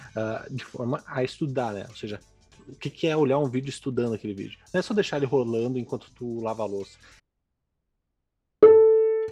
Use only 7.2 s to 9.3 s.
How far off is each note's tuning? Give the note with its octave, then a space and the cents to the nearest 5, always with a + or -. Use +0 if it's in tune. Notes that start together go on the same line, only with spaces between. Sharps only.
A4 +5